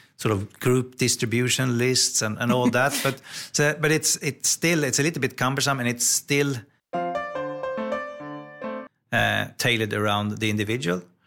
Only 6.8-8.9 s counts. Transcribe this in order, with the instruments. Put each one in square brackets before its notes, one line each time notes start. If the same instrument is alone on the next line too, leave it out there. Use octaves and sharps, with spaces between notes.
[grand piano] F3 C4 F5
D5
D3 C5
C5
A3 C4
D5
D3
A3 C4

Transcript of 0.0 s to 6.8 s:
sort of group distribution lists and, and all that, but so, but it's it's still it's a little bit cumbersome and it's still